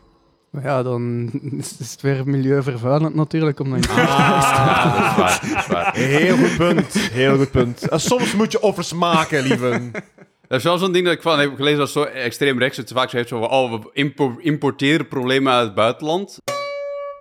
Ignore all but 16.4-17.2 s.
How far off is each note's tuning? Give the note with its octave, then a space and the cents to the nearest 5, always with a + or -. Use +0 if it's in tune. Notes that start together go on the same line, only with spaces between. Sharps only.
C#5 +45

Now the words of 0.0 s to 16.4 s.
Maar ja, dan is is het weer milieuvervuilend natuurlijk. Omdat je- Ja, dat is waar. Dat is waar. Heel goed punt. Heel goed punt. En soms moet je offers maken, lieve. Dat is wel zo'n ding dat ik van heb gelezen dat zo extreem rechts het vaak zegt zo van, oh, we impo- importeren problemen uit het buitenland.